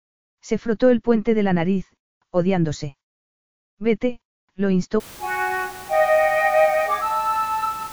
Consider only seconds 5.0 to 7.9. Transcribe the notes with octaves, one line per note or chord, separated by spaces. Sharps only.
F#4 G#5
D#5 F#5 G5
G#4 F#5 D6
A5 E6